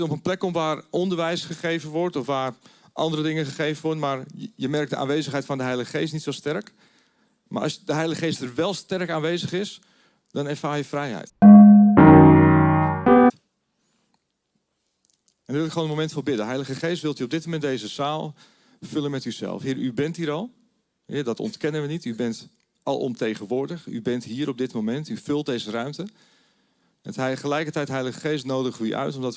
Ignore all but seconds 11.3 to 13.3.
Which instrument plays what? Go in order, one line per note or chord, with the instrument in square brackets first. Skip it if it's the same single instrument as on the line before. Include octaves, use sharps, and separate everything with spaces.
[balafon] G#3
[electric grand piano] F#2 D#3
B3 G4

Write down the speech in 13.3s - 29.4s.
En daar wil ik gewoon een moment voor bidden. Heilige Geest, wilt u op dit moment deze zaal vullen met uzelf. Heer, u bent hier al. Dat ontkennen we niet. U bent alomtegenwoordig. U bent hier op dit moment. U vult deze ruimte. En tegelijkertijd, Heilige Geest, nodigen we u uit omdat